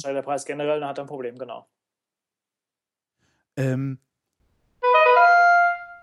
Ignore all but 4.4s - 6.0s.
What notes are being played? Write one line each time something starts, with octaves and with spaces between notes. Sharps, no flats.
B4
D#5
B4
F5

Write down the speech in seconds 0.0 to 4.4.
steigt der Preis generell, dann hat er ein Problem, genau. Ähm,